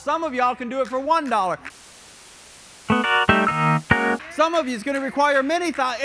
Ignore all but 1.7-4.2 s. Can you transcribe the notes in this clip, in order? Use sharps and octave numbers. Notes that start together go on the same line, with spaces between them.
A3 B3
F#4 A#4 D5
G3 A3 D#4 G4 E5
D#3 A#3 D#4 E6
G#3 A#3 C#4 F#4 A#4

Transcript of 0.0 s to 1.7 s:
Some of y'all can do it for one dollar.